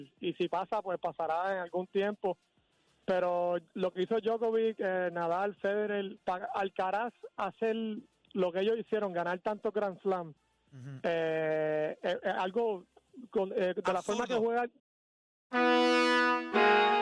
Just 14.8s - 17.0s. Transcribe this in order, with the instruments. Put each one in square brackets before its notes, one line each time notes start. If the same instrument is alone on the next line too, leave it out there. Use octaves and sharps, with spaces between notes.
[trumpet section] B3 [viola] E4
[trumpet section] G#3 F#4 [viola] A#3 G#4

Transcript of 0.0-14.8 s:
Y si pasa, pues pasará en algún tiempo. Pero lo que hizo Djokovic, eh, Nadal, Federer, Alcaraz, hacer lo que ellos hicieron, ganar tantos Grand Slam, Eh, eh, eh, algo con- eh, de la forma que juega